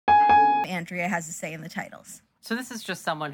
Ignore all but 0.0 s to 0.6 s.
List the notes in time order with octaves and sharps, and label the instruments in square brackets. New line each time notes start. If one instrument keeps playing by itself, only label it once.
[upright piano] G#5
G#5